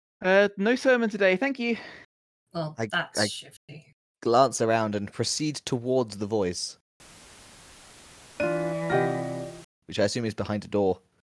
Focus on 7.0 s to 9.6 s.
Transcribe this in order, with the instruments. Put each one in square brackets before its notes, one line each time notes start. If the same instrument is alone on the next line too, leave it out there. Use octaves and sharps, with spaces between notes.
[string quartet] E3 [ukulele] D4 F4 [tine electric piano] D5 [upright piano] D#7
[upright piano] C3 F#5 A#6 [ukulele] F4 G4 D#5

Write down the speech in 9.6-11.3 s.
which I assume is behind a door.